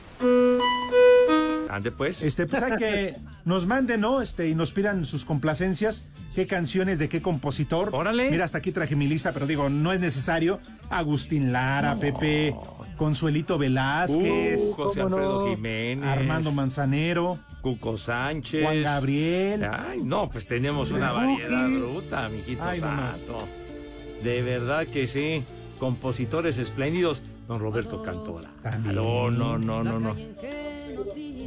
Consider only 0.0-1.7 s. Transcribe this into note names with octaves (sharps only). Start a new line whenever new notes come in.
B3
B5
B4
D#4